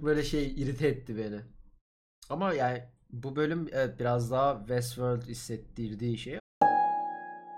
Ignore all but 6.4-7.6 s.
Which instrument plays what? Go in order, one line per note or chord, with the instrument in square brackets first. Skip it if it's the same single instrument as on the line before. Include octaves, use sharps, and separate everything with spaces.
[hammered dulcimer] G#5